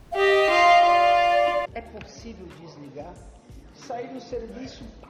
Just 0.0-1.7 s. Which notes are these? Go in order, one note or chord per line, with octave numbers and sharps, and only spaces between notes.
F5
G4 D#5
F4
F4 D5